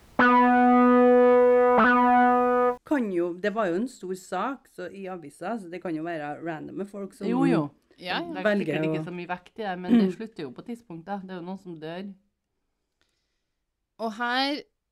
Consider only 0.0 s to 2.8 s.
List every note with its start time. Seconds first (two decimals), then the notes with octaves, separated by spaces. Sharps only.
0.19 B3
1.78 A3
1.84 B3